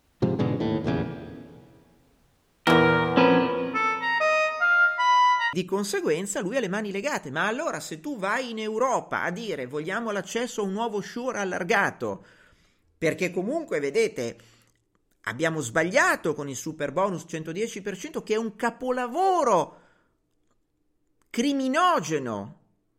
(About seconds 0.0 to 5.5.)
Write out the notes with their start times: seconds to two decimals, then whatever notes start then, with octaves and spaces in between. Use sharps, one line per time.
0.22 G#2 C3 F3 G#3
0.39 G#2 B2 D3 G#3
0.60 D#2 A2
0.84 F1 A#1 E2 C#3
2.67 E2 A#2 E3 A#4
3.17 F3 C4 C#4 A#4 B4
3.74 A4
4.01 A#5
4.20 D#5
4.61 F5
4.99 B5
5.40 A#5